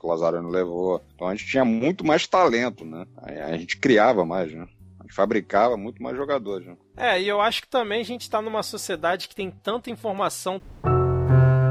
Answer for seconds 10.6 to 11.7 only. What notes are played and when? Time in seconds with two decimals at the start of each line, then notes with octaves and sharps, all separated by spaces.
10.84 F1 F#4 E6
11.27 C3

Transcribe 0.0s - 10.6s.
que o Lazarano levou. Então a gente tinha muito mais talento, né? A gente criava mais, né? A gente fabricava muito mais jogadores, né? É, e eu acho que também a gente está numa sociedade que tem tanta informação,